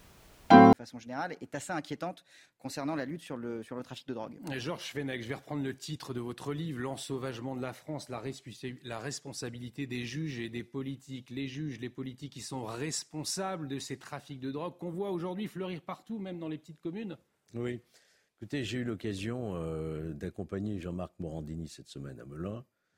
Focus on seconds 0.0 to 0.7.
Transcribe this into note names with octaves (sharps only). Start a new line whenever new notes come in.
A2 F#3 A3 C4 F5 G5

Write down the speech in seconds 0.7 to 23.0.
façon générale, est assez inquiétante concernant la lutte sur le, sur le trafic de drogue. Georges Fenech, je vais reprendre le titre de votre livre, L'ensauvagement de la France, la, la, responsabilité des juges et des politiques. Les juges, les politiques qui sont responsables de ces trafics de drogue qu'on voit aujourd'hui fleurir partout, même dans les petites communes Oui. Écoutez, j'ai eu l'occasion euh, d'accompagner Jean-Marc Morandini cette semaine à Melun.